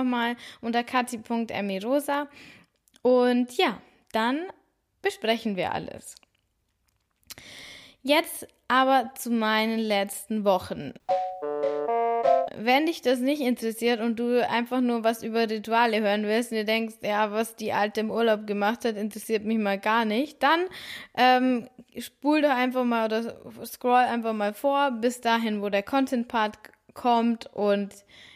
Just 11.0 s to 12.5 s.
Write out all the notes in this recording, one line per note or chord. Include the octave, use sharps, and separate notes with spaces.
C#5 F#5
D3
C#5
A#3
C4 C#5 E5 F5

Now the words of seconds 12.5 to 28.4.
Wenn dich das nicht interessiert und du einfach nur was über Rituale hören willst und dir denkst, ja, was die Alte im Urlaub gemacht hat, interessiert mich mal gar nicht, dann ähm, spul doch einfach mal oder scroll einfach mal vor bis dahin, wo der Content-Part kommt und